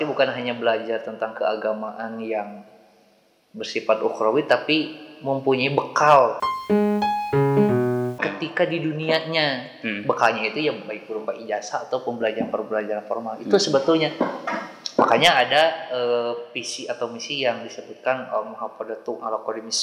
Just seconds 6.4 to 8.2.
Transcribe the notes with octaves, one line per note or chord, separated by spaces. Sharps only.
C6
G#3
G#5
C#3
G#3
B2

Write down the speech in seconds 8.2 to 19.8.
ketika di dunianya. Hmm. Bekalnya itu ya baik berupa ijazah atau pembelajaran-pembelajaran formal. Itu sebetulnya makanya ada eh, visi atau misi yang disebutkan eh, muhafadzatu ala qadimis